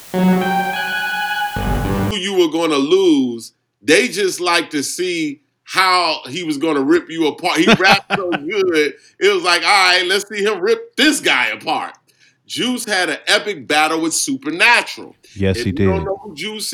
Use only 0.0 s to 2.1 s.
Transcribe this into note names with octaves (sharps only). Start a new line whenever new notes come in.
F#3
G5
G#5 F#6
G1
G2